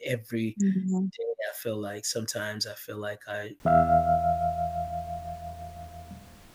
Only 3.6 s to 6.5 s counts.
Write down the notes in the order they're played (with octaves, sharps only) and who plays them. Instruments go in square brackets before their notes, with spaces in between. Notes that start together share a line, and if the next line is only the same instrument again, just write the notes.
[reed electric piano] E2 E5 F5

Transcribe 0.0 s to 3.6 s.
every mm-hmm. day I feel like sometimes I feel like I